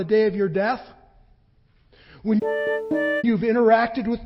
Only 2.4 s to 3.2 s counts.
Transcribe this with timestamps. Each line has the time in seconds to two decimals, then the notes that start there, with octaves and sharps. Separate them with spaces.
2.42 A4 D5
2.67 A4
2.91 D#4 D5